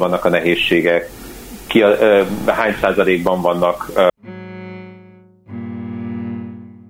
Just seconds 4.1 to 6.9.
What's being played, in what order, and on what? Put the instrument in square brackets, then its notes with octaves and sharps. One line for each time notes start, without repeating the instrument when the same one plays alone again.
[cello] G#2 F#3
G2 A#2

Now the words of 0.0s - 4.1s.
vannak a nehézségek, ki a, hány százalékban vannak